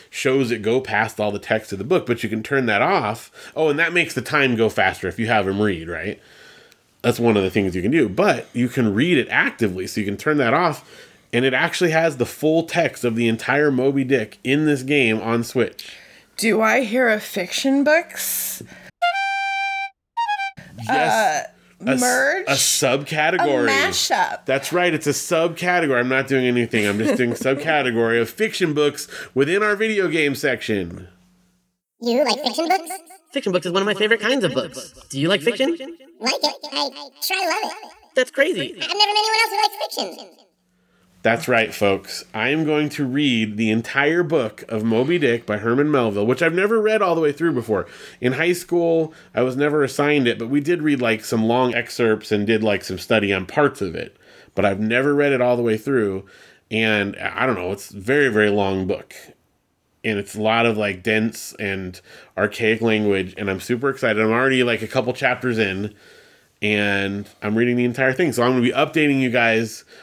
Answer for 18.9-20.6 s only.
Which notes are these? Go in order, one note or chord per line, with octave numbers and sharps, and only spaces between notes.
F5
G5
A#5
G#5
G5